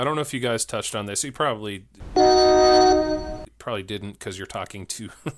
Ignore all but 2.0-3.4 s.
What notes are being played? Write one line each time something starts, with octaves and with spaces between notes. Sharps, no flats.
D#4 F#4 F#5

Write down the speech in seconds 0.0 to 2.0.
I don't know if you guys touched on this. You probably